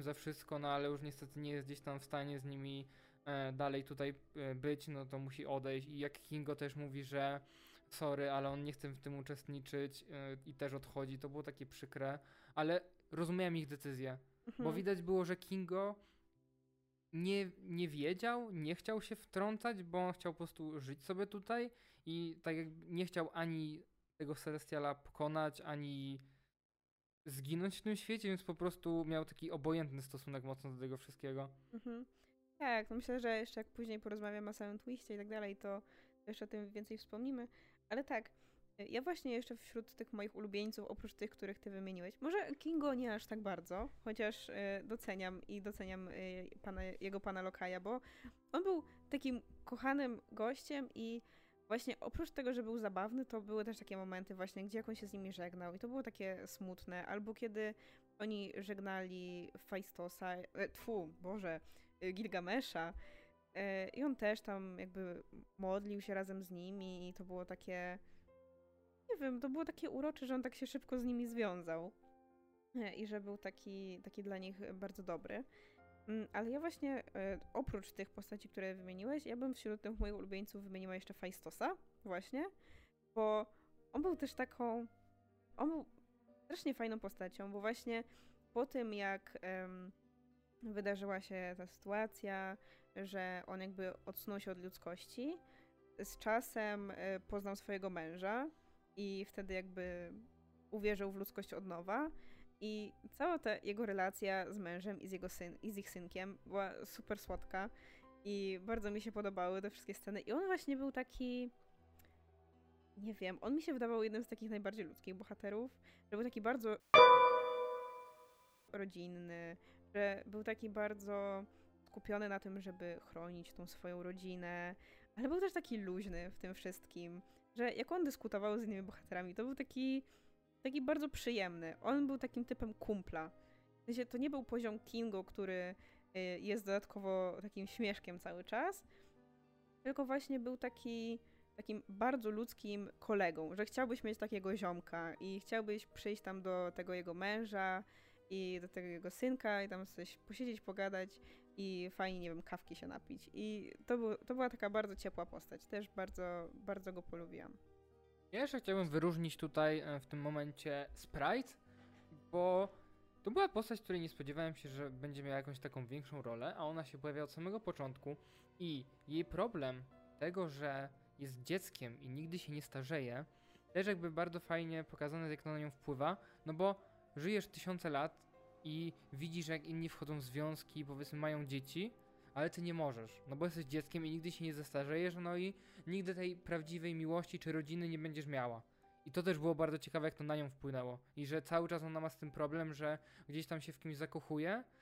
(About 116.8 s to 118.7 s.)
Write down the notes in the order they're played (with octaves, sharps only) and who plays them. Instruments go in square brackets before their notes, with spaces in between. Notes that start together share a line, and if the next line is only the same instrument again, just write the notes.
[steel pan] B4 C5 D#5 D6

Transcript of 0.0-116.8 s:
za wszystko, no ale już niestety nie jest gdzieś tam w stanie z nimi e, dalej tutaj e, być, no to musi odejść. I jak Kingo też mówi, że sorry, ale on nie chce w tym uczestniczyć e, i też odchodzi, to było takie przykre, ale rozumiałem ich decyzję. Mhm. Bo widać było, że Kingo nie, nie wiedział, nie chciał się wtrącać, bo on chciał po prostu żyć sobie tutaj i tak jak nie chciał ani tego Celestiala pokonać, ani zginąć w tym świecie, więc po prostu miał taki obojętny stosunek mocno do tego wszystkiego. Mhm. Tak, no myślę, że jeszcze jak później porozmawiamy o samym twiście i tak dalej, to jeszcze o tym więcej wspomnimy. Ale tak, ja właśnie jeszcze wśród tych moich ulubieńców, oprócz tych, których ty wymieniłeś, może Kingo nie aż tak bardzo, chociaż e, doceniam i doceniam e, pana, jego pana Lokaja, bo on był takim kochanym gościem i właśnie oprócz tego, że był zabawny, to były też takie momenty właśnie, gdzie jak on się z nimi żegnał i to było takie smutne, albo kiedy oni żegnali Faistosa, e, tfu, Boże, Gilgamesza e, i on też tam jakby modlił się razem z nimi i to było takie nie wiem, to było takie urocze, że on tak się szybko z nimi związał e, i że był taki, taki dla nich bardzo dobry. Mm, Ale ja właśnie, oprócz tych postaci, które wymieniłeś, ja bym wśród tych moich ulubieńców wymieniła jeszcze Faistosa, właśnie, bo on był też taką, on był strasznie fajną postacią, bo właśnie po tym, jak em, wydarzyła się ta sytuacja, że on jakby odsunął się od ludzkości, z czasem e, poznał swojego męża i wtedy jakby uwierzył w ludzkość od nowa. I cała ta jego relacja z mężem i z, jego syn, i z ich synkiem była super słodka i bardzo mi się podobały te wszystkie sceny. I on właśnie był taki. Nie wiem, on mi się wydawał jednym z takich najbardziej ludzkich bohaterów, że był taki bardzo